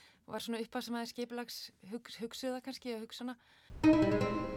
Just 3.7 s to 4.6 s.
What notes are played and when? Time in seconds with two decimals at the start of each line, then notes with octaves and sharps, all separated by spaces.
3.84 D#4
3.93 E4
4.02 G3
4.12 G#3
4.21 C4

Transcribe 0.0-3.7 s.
var svona uppað sem aðeins skipilags hugs, hugsuða kannski, hugsuna